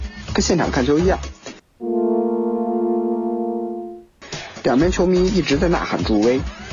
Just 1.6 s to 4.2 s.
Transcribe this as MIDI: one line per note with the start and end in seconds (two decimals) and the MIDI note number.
1.82 4.05 57
1.82 4.05 58
1.82 4.05 65